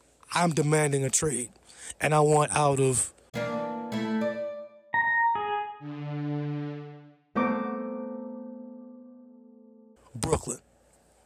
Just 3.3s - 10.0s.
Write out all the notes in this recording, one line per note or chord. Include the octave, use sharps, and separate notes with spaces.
E3 A#3 D4
A3 E4
D5
A#5
G#4
D3
A3 B3 C5 A#5 C6 D6